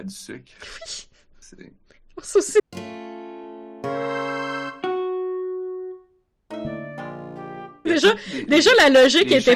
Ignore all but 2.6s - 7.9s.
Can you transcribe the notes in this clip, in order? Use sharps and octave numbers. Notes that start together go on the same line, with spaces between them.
A3 C#4 F4
C#3 C#4 A#4 C6 E6 G6
F#4
A2 D#4 E5
D3 A#3 D5
A#1 G3 G#3 F4
G4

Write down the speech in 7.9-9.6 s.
déjà, des- déjà la logique les était